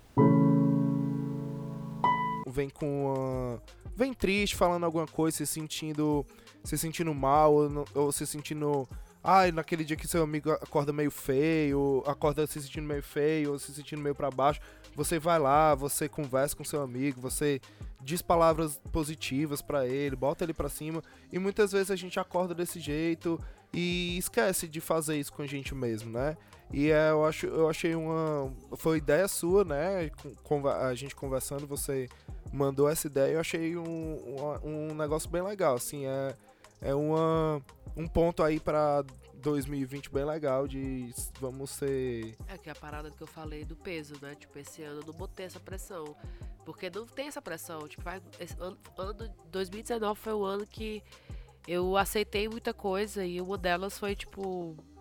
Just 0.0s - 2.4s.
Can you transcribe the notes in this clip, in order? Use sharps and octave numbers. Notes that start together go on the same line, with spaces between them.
C#3 E3 A3 C#4 B5
B5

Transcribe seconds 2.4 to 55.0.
vem com. Uma, vem triste, falando alguma coisa, se sentindo. se sentindo mal, ou, ou se sentindo. Ai, naquele dia que seu amigo acorda meio feio, acorda se sentindo meio feio, ou se sentindo meio para baixo, você vai lá, você conversa com seu amigo, você diz palavras positivas para ele, bota ele para cima, e muitas vezes a gente acorda desse jeito e esquece de fazer isso com a gente mesmo, né? E é, eu, acho, eu achei uma. Foi ideia sua, né? A gente conversando, você mandou essa ideia. Eu achei um, um, um negócio bem legal. Assim, é, é uma, um ponto aí para 2020 bem legal de vamos ser. É que a parada que eu falei do peso, né? Tipo, esse ano eu não botei essa pressão. Porque não tem essa pressão. Tipo, ano, ano 2019 foi o ano que eu aceitei muita coisa e uma delas foi, tipo,